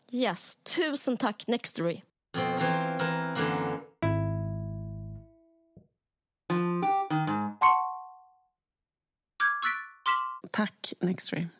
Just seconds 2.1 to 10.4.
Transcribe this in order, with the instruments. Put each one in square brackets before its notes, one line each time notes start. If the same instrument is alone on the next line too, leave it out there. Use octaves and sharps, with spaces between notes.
[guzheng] F2 B2 C4
E3 C4 F4 A#4
E3 E4 A#4
F#2 D3 E3 A#3 E4
[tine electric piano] G#1 [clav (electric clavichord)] E4
[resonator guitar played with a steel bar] F3
G4
D#3
G#2
[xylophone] F#5 A5 C6 C#6 C#7
D6 F6 G6 G#6
C#6 E6 F#6 A6 B6 D7
C6 D6 F6 B6 E7 F#7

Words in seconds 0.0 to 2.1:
Yes, tusen tack Nextory.